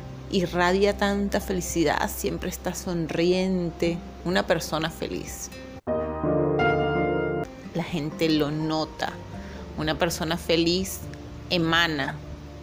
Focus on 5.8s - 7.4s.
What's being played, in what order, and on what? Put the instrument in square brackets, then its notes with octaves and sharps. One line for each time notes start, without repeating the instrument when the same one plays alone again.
[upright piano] D#2 D#5
D3 F3
D#2 F5
D3 F3